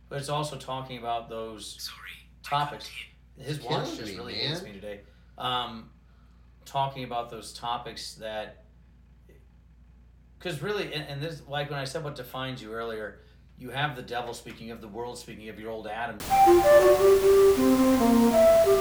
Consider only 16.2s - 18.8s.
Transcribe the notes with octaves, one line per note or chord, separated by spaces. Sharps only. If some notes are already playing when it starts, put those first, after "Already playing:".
G5
F4
D5
F#4
G4
G4
C4
C4
A#3
E5
G4